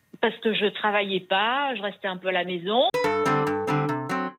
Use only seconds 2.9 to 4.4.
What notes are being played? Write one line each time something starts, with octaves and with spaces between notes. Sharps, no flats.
B4
G2 A4
D3 G3 C4
G2
D3 G3 C4
C3
F#3 C4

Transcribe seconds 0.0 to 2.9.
Parce que je travaillais pas, je restais un peu à la maison.